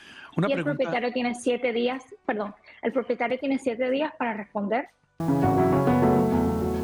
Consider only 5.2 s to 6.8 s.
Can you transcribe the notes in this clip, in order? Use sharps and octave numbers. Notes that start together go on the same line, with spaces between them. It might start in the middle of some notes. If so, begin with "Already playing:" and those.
Already playing: E3
C#3
G#1 F#4
F#3 E4
C#3 C#4
F#1 B3
F#3 A3
F#3
E2
E2
F#3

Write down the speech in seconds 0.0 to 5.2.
y el propietario tiene siete días, perdón, el propietario tiene siete días para responder